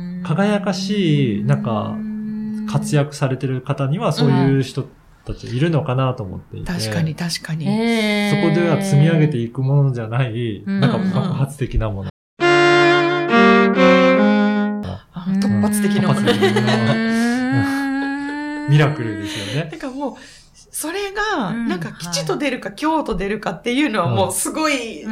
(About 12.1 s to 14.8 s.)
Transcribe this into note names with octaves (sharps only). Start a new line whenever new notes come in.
D3 F4
G3 A#3
F#3 C4
G#3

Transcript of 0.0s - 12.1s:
輝かしいなんか活躍されてる方にはそういう人たちいるのかなと思っていて。確かに確かに。そこでは積み上げていくものじゃない、うんなんか爆発的なもの。